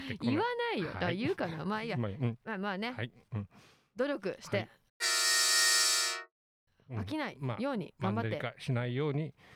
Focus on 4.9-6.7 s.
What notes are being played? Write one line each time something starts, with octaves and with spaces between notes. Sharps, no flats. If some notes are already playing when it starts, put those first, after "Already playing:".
F4 F#4 A#4 D#5 E5